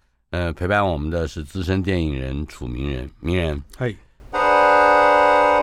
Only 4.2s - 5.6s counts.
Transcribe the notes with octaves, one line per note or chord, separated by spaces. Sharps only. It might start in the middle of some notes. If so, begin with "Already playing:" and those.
D4 G#4 B4 C5 F#5 A#5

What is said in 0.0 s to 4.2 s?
呃陪伴我们的是资深电影人楚名人，名人，嘿，